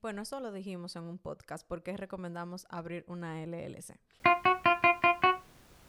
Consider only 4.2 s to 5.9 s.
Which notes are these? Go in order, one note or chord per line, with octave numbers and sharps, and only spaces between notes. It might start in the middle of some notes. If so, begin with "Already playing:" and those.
F4
F#4
F4
F4
F4
F#4